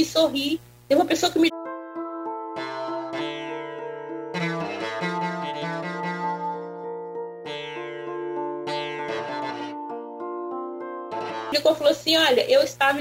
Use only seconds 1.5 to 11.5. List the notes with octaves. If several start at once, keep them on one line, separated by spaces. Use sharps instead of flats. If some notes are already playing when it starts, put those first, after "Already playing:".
Already playing: E4 A4
C5
E4
A4
C3 E4
E4
C3
D3 E4
A#4
A#4
E4
F3
E3 E4
G2
E5
A2
F3 E4
F3
E5
D3
D3
E3 D4
F3
A#4
F3
D4
A#4
A#4
A#4
D3 A#4
F4
F4
D4
D3 D4
D4
A2
A#2
C3 D4
C3
A#2
D4
A#3
F4
C4
C5
A2 A4
A#2
A2